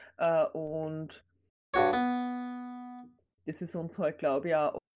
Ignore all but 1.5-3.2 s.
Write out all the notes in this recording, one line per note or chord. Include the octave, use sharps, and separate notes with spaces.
G2 F#4 C#5
B3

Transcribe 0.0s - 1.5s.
Äh, und